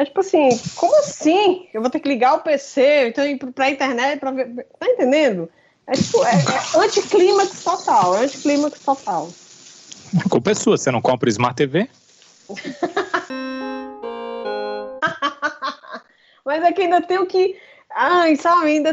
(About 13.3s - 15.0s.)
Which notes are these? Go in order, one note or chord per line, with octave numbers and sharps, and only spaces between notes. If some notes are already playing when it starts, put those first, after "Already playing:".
Already playing: C4 D4
G#4
A#3 C5
G#3 C4